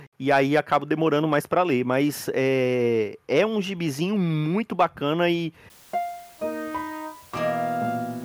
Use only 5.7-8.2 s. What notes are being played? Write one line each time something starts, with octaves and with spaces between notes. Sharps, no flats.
F5
A#3 D#4 D#5
B5
B2 E3 A#3 F5 D6
A#2